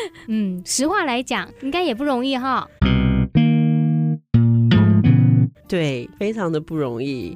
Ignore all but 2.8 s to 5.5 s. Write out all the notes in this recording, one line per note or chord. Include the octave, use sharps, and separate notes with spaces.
C2 B2
D#3 A#3
A#2
G#2 F3 G#3 A3
A#2 C#3 E3 B3